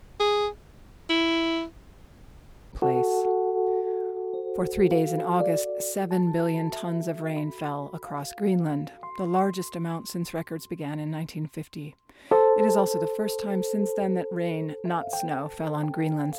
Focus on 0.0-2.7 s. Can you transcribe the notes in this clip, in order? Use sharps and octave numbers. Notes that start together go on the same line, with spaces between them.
G#4
E4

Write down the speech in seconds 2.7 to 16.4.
place. For three days in August, 7 billion tons of rain fell across Greenland, the largest amount since records began in 1950. It is also the first time since then that rain, not snow, fell on Greenland's